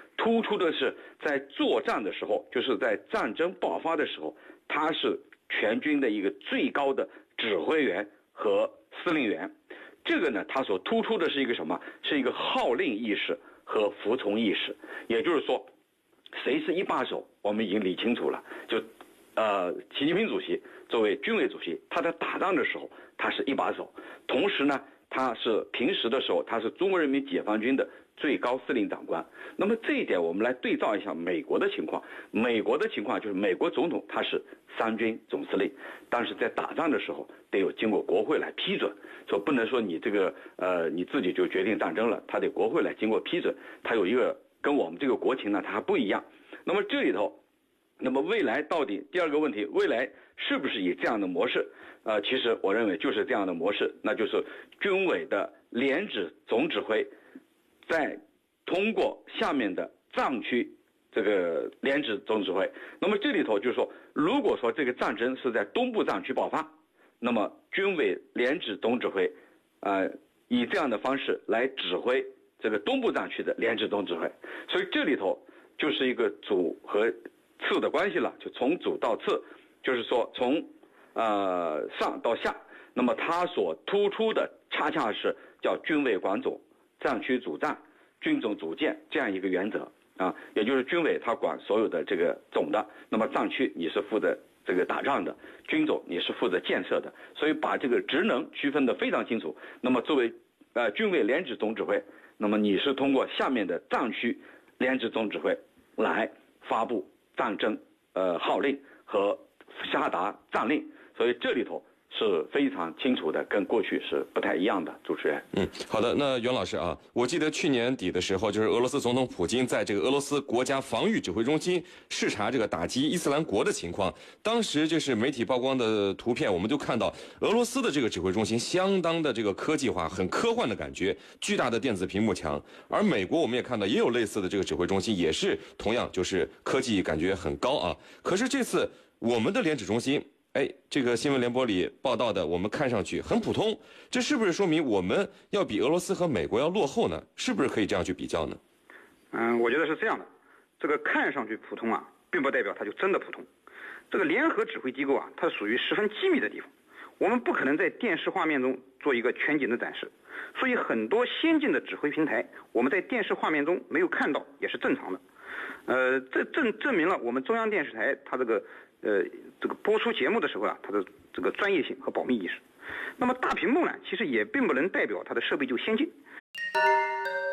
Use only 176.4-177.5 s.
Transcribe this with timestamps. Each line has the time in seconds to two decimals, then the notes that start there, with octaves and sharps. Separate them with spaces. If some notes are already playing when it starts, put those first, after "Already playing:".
176.55 A#6 F7
176.75 G4 D#5 A#5 F#6 A6 F7
176.86 C7
177.25 C#5 G6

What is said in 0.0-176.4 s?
突出的是在作战的时候，就是在战争爆发的时候。他是全军的一个最高的指挥员和司令员，这个呢，他所突出的是一个什么？是一个号令意识和服从意识。也就是说，谁是一把手，我们已经理清楚了。就，呃，习近平主席作为军委主席，他在打仗的时候，他是一把手，同时呢。他是平时的时候，他是中国人民解放军的最高司令长官。那么这一点，我们来对照一下美国的情况。美国的情况就是，美国总统他是三军总司令，但是在打仗的时候得有经过国会来批准，说不能说你这个呃你自己就决定战争了，他得国会来经过批准。他有一个跟我们这个国情呢，他还不一样。那么这里头，那么未来到底第二个问题，未来是不是以这样的模式？呃，其实我认为就是这样的模式，那就是军委的连指总指挥，在通过下面的藏区这个连指总指挥。那么这里头就是说，如果说这个战争是在东部藏区爆发，那么军委连指总指挥，呃，以这样的方式来指挥这个东部藏区的连指总指挥。所以这里头就是一个组合。次的关系了，就从主到次，就是说从，呃上到下，那么它所突出的恰恰是叫军委管总、战区主战、军种组建这样一个原则啊，也就是军委他管所有的这个总的，那么战区你是负责这个打仗的，军种你是负责建设的，所以把这个职能区分的非常清楚。那么作为呃军委连指总指挥，那么你是通过下面的战区连指总指挥来发布。战争，呃，号令和下达战令，所以这里头是非常清楚的，跟过去是不太一样的。主持人，嗯，好的，那袁老师啊，我记得去年底的时候，就是俄罗斯总统普京在这个俄罗斯国家防御指挥中心视察这个打击伊斯兰国的情况，当时就是媒体曝光的图片，我们就看到俄罗斯的这个指挥中心相当的这个科技化，很科幻的感觉，巨大的电子屏幕墙，而美国我们也看到也有类似的这个指挥中心，也是同样就是科技感觉很高啊。可是这次我们的联指中心。哎，这个新闻联播里报道的，我们看上去很普通，这是不是说明我们要比俄罗斯和美国要落后呢？是不是可以这样去比较呢？嗯，我觉得是这样的，这个看上去普通啊，并不代表它就真的普通。这个联合指挥机构啊，它属于十分机密的地方，我们不可能在电视画面中做一个全景的展示，所以很多先进的指挥平台，我们在电视画面中没有看到也是正常的。呃，这证证明了我们中央电视台它这个。呃，这个播出节目的时候啊，它的这个专业性和保密意识。那么大屏幕呢，其实也并不能代表它的设备就先进。